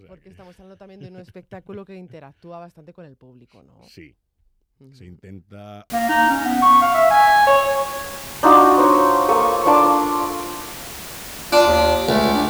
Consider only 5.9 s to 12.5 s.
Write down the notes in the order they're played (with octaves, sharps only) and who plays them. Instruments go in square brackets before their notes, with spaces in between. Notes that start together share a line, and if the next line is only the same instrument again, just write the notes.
[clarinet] A#3
D#4
C#4
B3
C#6
F5
E5
G#5
C#5
[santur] D4 D#4 F4 F#4
C5 C#5
A#3 A4 C#6 D#6
D4 F4 D5 A5
[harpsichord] D4 [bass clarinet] F4
[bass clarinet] D#2
[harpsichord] C#2 [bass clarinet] A3
[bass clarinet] D4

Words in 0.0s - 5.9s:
sea Porque que- estamos hablando también de un espectáculo que interactúa bastante con el público, ¿no? Sí, se intenta